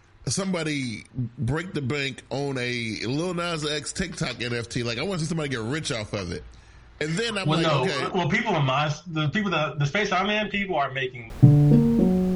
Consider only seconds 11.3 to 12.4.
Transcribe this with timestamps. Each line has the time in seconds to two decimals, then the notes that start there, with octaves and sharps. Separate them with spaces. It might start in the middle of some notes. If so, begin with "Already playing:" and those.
11.42 D3
11.71 A#3
11.98 F#3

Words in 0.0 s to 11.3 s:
somebody break the bank on a Lil Nas X TikTok NFT, like I want to see somebody get rich off of it. And then I'm Well, like, no. okay, Well, people in my the people that the space I'm in, people are making